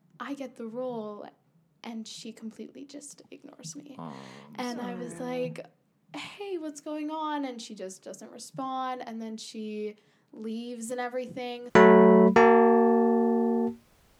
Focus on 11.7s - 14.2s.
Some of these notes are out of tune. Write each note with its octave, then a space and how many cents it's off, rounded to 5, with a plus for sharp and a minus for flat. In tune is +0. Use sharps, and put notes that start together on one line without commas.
F#3 +20 A3 +0 B5 -5
A#3 -10 F#4 +35 A5 +0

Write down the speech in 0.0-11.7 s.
I get the role, and she completely just ignores me. Aw, And I was like, hey, what's going on? And she just doesn't respond. And then she leaves and everything.